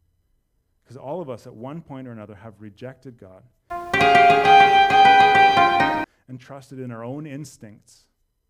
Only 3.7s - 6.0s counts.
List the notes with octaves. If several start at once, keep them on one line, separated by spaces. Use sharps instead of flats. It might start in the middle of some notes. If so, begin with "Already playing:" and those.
Already playing: F4
G4
G#4 F5
G4
G#4
G#4 G5
G4
G#4 G5
B4
G#4
G4 G5
F4
D#4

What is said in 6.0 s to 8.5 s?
and trusted in our own instincts.